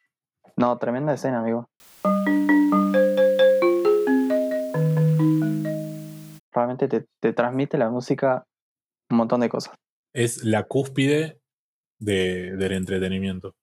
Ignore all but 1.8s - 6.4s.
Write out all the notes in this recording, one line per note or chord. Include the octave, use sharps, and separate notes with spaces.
G3
D4
D4
G3
C5
C5
C5
F4
G#4
C4
D#5
D#5
D#3
D#3
D#4
G#3
D#5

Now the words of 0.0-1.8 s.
No, tremenda escena, amigo.